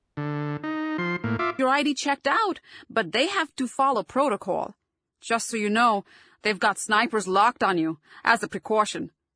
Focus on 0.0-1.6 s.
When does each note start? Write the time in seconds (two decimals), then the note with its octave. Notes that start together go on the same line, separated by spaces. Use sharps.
0.17 D3
0.63 D#4
0.98 F3 C6
1.24 A2 A#3
1.39 F4 E5 D6